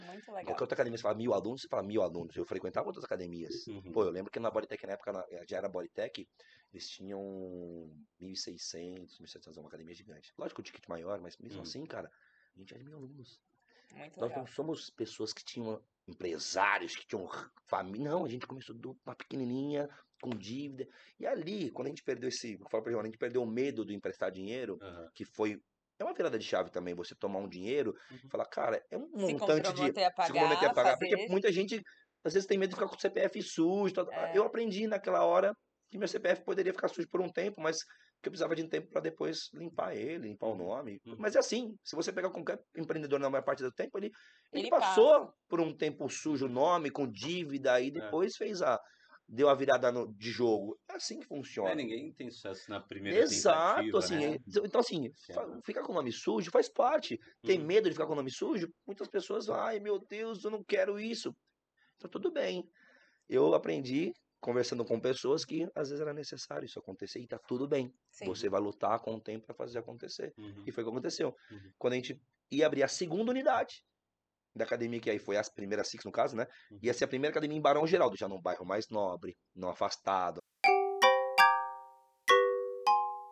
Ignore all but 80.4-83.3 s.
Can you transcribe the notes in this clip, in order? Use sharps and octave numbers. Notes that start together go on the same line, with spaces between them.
G4 F#5 G5
C5 G5 B5 C#6 A#6
G5 A#5 D6 G6 G#6
G4 B4 C#6 A#6 B6
G#5 C6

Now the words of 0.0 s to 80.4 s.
Muito legal. Qualquer outra academia você fala mil alunos, você fala mil alunos. Eu frequentava outras academias. Uhum. Pô, eu lembro que na Bodytech, na época, já era Bodytech, eles tinham 1.600, 1.700, uma academia gigante. Lógico, o ticket maior, mas mesmo uhum. assim, cara, a gente era mil alunos. Muito Nós legal. não somos pessoas que tinham empresários, que tinham família. Não, a gente começou de uma pequenininha, com dívida. E ali, quando a gente perdeu esse. Eu falo pra Joana, a gente perdeu o medo do emprestar dinheiro, uhum. que foi. É uma virada de chave também, você tomar um dinheiro uhum. e falar, cara, é um se montante de. A pagar, se comprometer a pagar. Fazer... Porque muita gente, às vezes, tem medo de ficar com o CPF sujo. É. Eu aprendi naquela hora que meu CPF poderia ficar sujo por um tempo, mas que eu precisava de um tempo para depois limpar ele, limpar o nome. Uhum. Mas é assim, se você pegar qualquer empreendedor na maior parte do tempo, ele, ele, ele passou passa. por um tempo sujo o nome, com dívida, e é. depois é. fez a deu a virada no, de jogo. É assim que funciona. É, ninguém tem sucesso na primeira Exato, assim. Né? Então, assim, fica com o nome sujo faz parte. Tem uhum. medo de ficar com o nome sujo? Muitas pessoas, ai meu Deus, eu não quero isso. Então, tudo bem. Eu aprendi conversando com pessoas que às vezes era necessário isso acontecer e tá tudo bem. Sim. Você vai lutar com o tempo para fazer acontecer. Uhum. E foi o que aconteceu. Uhum. Quando a gente ia abrir a segunda unidade da academia, que aí foi as primeiras six no caso, né? Uhum. Ia ser a primeira academia em Barão Geraldo, já num bairro mais nobre, não afastado,